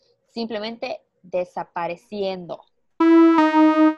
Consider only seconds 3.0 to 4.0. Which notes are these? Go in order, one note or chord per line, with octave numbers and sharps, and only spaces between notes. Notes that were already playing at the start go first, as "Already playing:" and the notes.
Already playing: E4
D#4